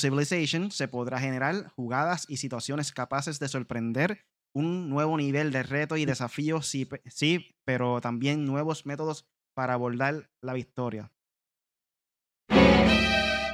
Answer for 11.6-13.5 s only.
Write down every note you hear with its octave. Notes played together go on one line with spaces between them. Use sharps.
C#2 F#2 A2 C3 B3 C#4
D#5 E5 G5